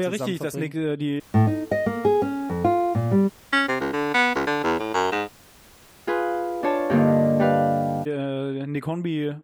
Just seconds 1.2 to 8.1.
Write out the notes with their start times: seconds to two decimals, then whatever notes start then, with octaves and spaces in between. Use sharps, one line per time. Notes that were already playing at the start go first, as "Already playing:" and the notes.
1.34 A2
1.47 D#4
1.71 D#5
1.86 A#3
2.05 G#4
2.22 C#4
2.49 F2
2.64 F4
2.95 A#2
3.11 G3
3.53 C#4
3.68 C3
3.80 C#2
3.93 D3
4.14 B3
4.35 C#2
4.47 D3
4.64 E2
4.80 A2
4.94 F#2
5.12 G#2
6.07 F4 G#4 B4
6.63 D4 F4 C#5 A5
6.90 G2 D3 A#3 D#4
7.40 G3 B4 F5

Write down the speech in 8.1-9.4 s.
äh, Nick Hornby